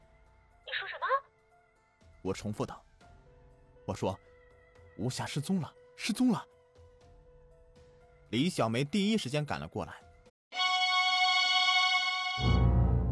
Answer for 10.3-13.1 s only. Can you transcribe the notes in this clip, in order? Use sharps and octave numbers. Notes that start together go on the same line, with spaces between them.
F#5 C#6
B1 F2 A#2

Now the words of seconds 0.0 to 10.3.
你说什么？我重复道：“我说，吴霞失踪了，失踪了。”李小梅第一时间赶了过来，